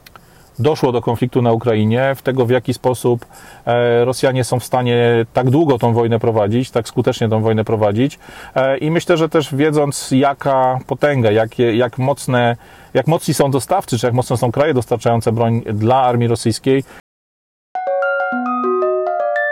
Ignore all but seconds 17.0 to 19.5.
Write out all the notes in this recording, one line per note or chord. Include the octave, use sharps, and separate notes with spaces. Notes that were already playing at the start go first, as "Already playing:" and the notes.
F#5
C#5
F6
F#5
B3
D#6
F#4
D#5
F5
D5
A6